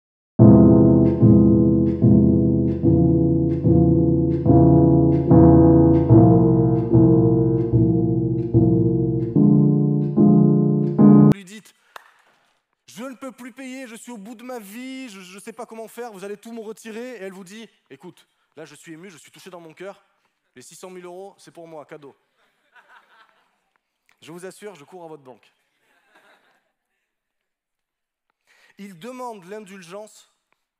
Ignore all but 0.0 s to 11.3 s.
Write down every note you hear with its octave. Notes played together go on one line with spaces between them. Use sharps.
E2 C3 F3 G#3
E2 C3 F3 G#3
E2 C3 F3 G#3
E2 C#3 F3
E2 C#3 F3
E2 C#3 F3
E2 C#3 F3
C2 A#2 F3
C2 A#2 F3
C2 A#2 F3
C2 A#2 F3
D3 F3 G#3
D3 F3 G#3
D3 F3 G#3